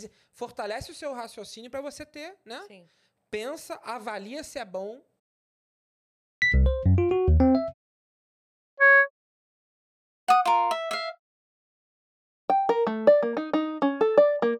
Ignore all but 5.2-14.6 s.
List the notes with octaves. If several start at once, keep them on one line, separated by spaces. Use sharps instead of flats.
B6
C2
C5
F#2
F4
F#4
D#2
C4
E5
C#5
F#5 D#6
F4 A#4
E5
E5 F5
G5
A#4
A3
D5
A#3
D#4
D#4
C#4
A4
D5
A#3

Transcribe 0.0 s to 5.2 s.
fortalece o seu raciocínio pra você ter, né? Sim. Pensa, avalia se é bom,